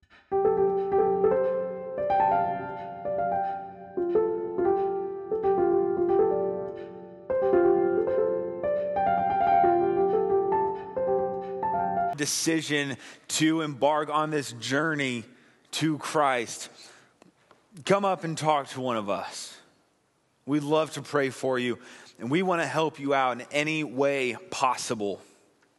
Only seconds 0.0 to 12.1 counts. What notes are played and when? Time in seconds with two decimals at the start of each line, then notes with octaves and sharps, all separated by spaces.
0.32 G4
0.45 A4
0.57 G4
0.92 G4
0.98 A4
1.24 A4
1.31 C5
1.98 D5
2.10 G5
2.20 A5
2.31 F5
3.05 D5
3.18 F5
3.32 G5
3.97 F4
4.15 A4
4.58 F4
4.65 G4
5.31 A4
5.43 G4
5.58 F4
5.71 G4
5.97 F4
6.09 G4
6.19 A4
6.31 D5
7.30 C5
7.42 G4
7.53 F4
7.63 G4
7.97 A4
8.07 C5
8.18 A4
8.63 D5
8.96 G5
9.06 F5
9.18 G5
9.30 G5
9.40 F5
9.47 G5
9.52 F5
9.64 F4
9.80 G4
9.96 G4
10.13 A4
10.30 G4
10.52 A5
10.96 C5
11.07 G4
11.19 G4
11.63 A5
11.74 F5
11.79 G5
11.97 F5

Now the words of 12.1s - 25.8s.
decision to embark on this journey to Christ, come up and talk to one of us. We'd love to pray for you, and we want to help you out in any way possible.